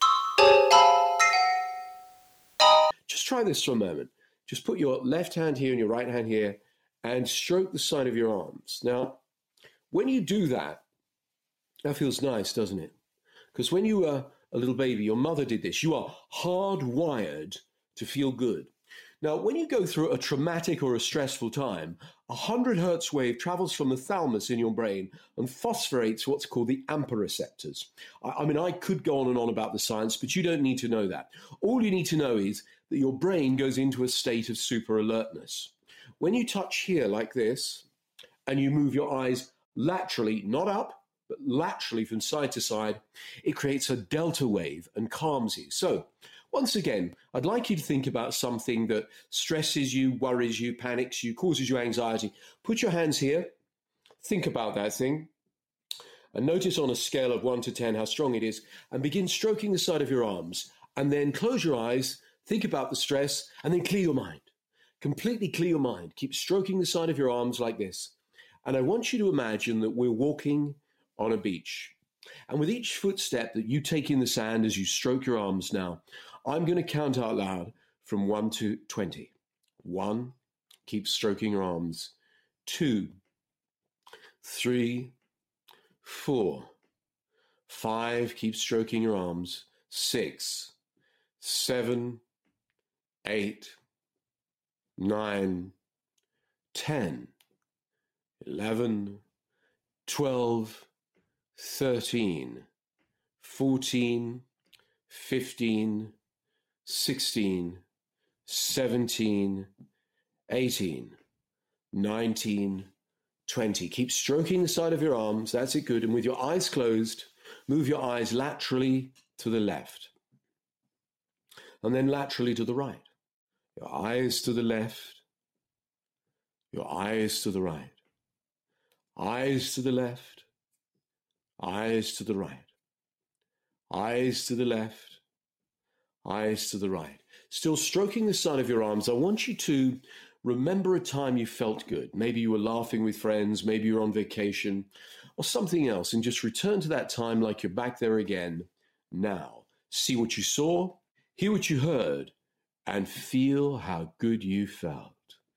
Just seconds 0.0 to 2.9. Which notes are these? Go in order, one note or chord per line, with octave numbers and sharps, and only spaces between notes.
C6 C#6 D#6 E6
G4 G#4 C5 C#5 G#5 A5
F5 G#5 A5 B5 E6
E6 A#6 C7 D#7
F#5
D#5 G5 G#5 A#5 B5 D#6